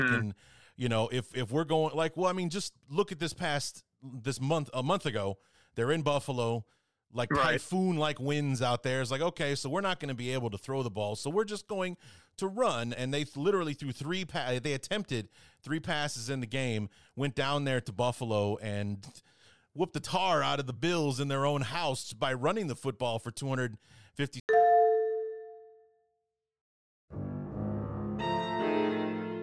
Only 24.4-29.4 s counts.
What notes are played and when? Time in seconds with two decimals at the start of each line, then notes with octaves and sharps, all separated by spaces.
24.49 A4 F5
27.11 G1
27.49 G#1 C#2 G#2
28.19 A2 F3 A3 A#5
28.59 D#3 G#4
29.11 F4